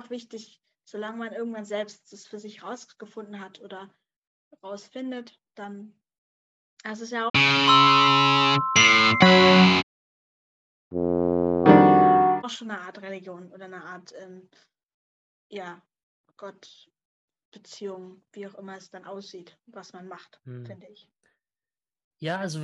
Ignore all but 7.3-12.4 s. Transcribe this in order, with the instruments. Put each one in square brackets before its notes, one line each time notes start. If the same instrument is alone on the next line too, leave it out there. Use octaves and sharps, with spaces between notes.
[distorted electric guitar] C#3
[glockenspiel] C6 E6
[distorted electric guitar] A2 [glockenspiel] C7
[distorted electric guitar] F#2 B5 [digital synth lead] F#3
[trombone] F2
[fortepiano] D#3 G3 D4 [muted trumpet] F#4